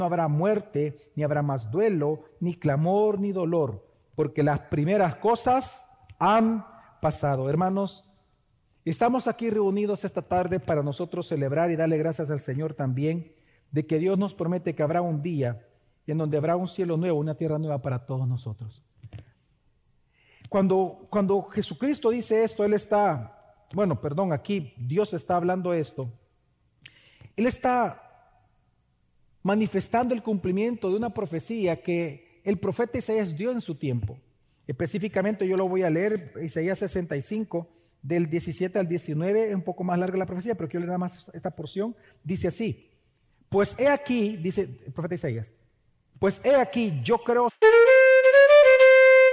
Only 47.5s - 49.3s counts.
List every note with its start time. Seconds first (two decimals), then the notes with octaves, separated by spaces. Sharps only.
47.62 A4
47.72 A#4
47.86 C5
48.24 C5
48.33 C#5
48.48 D5
48.64 C5
48.79 C5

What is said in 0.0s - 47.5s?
habrá muerte, ni habrá más duelo, ni clamor, ni dolor porque las primeras cosas han pasado. Hermanos, estamos aquí reunidos esta tarde para nosotros celebrar y darle gracias al Señor también de que Dios nos promete que habrá un día en donde habrá un cielo nuevo, una tierra nueva para todos nosotros. Cuando, cuando Jesucristo dice esto, Él está, bueno, perdón, aquí Dios está hablando esto. Él está manifestando el cumplimiento de una profecía que el profeta Isaías dio en su tiempo. Específicamente yo lo voy a leer, Isaías 65, del 17 al 19, un poco más larga la profecía, pero quiero leer nada más esta porción. Dice así, pues he aquí, dice el profeta Isaías, pues he aquí, yo creo